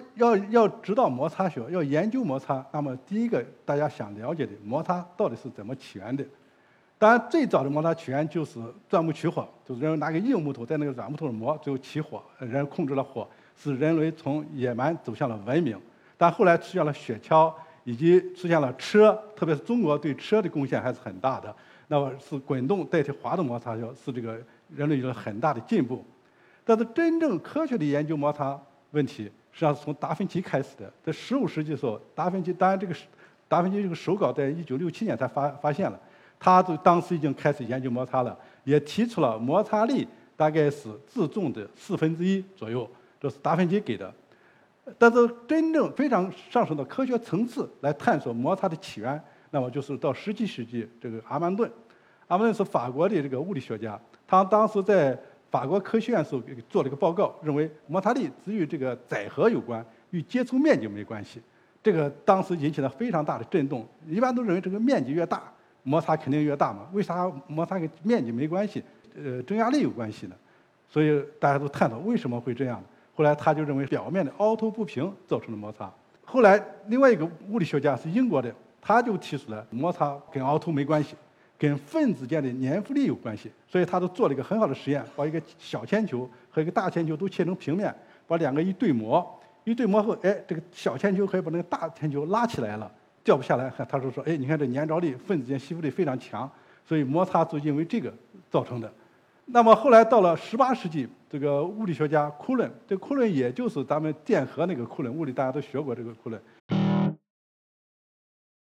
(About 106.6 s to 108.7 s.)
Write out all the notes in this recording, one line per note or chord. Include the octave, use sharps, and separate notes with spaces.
D#3 G3